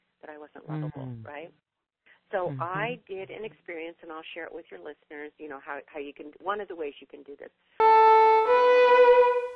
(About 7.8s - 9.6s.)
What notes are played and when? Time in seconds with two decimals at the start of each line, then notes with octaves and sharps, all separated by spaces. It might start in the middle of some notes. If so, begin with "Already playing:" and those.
Already playing: A4
8.48 B4